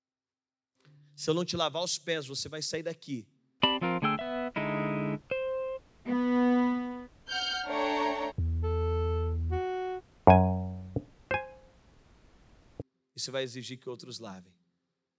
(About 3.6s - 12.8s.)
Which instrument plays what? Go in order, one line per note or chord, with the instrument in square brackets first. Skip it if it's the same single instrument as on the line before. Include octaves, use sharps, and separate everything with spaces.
[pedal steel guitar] C4 G4 D5 A5 B5
F3 C4 F4 A#4
D3 A3 G#4 G5 E6
B3 E5
D3 G#3 D#4 E4
C5
[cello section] B3
[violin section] F#5 F6 G6
A3 D4 C#5 G5 A#5
[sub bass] E2
[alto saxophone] A4
F#4
[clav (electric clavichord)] F#2 G#5
C5 G#5